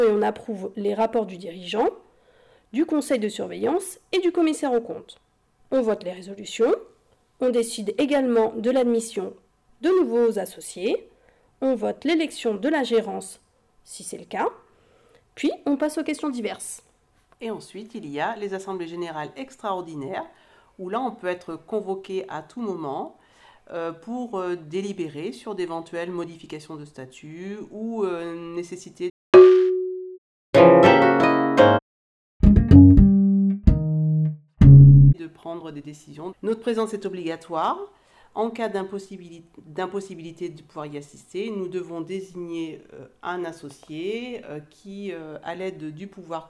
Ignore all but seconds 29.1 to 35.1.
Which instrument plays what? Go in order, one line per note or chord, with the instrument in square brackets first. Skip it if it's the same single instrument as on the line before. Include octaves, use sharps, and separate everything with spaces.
[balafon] F#4
[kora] C#3 E3 F3
A#3 G4 A4 E5
F#4
E4 D#5
G#2 A#3 C#4 C5
[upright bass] F3 G#3
A#3
F#2
G3
D#3
E1 C#3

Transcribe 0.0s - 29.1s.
et on approuve les rapports du dirigeant, du conseil de surveillance et du commissaire aux comptes. On vote les résolutions. On décide également de l'admission de nouveaux associés. On vote l'élection de la gérance si c'est le cas. Puis on passe aux questions diverses. Et ensuite, il y a les assemblées générales extraordinaires, où là, on peut être convoqué à tout moment euh, pour euh, délibérer sur d'éventuelles modifications de statut ou euh, nécessité